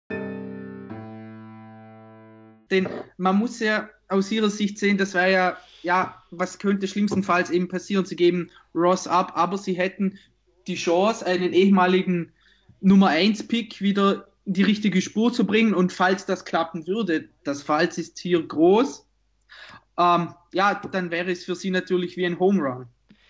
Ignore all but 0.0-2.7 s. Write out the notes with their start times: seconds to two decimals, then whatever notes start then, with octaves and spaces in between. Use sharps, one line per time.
0.10 G2 C3 A4 D#5 A6 D#7
0.90 A2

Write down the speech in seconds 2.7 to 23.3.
Denn man muss ja aus ihrer Sicht sehen, das wäre ja, ja, was könnte schlimmstenfalls eben passieren? Sie geben Ross ab, aber sie hätten die Chance, einen ehemaligen Nummer 1 Pick wieder in die richtige Spur zu bringen. Und falls das klappen würde, das Falls ist hier groß, ähm, ja, dann wäre es für sie natürlich wie ein Home Run.